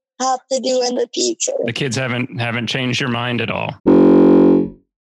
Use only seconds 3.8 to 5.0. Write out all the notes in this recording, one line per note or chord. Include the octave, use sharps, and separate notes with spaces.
F#1